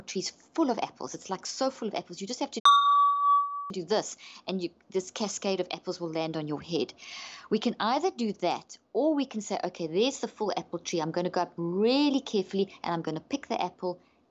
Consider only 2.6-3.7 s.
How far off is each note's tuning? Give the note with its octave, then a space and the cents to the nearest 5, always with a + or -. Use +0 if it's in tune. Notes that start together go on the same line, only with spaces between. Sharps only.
D6 -45